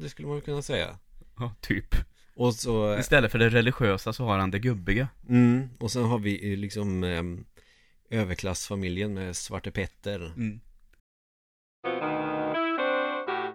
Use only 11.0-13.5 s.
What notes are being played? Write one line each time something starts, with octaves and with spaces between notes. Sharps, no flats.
B2 F3 B3 C4 F4
D2 B2 D#3
E4
C4 D4 F#4 C5
A2 F#4 G4